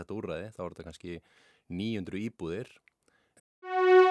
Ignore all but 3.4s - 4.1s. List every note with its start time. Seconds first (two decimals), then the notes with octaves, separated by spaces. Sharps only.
3.62 F#4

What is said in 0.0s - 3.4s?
þetta úrræði þá er þetta kannski 900 íbúðir